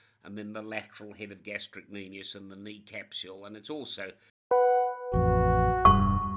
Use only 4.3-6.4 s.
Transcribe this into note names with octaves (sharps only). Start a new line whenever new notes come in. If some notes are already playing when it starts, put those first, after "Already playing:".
B4 F#5
A1 F2 F#4
E1 G2 C#6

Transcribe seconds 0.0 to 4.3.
and then the lateral head of gastrocnemius and the knee capsule, and it's also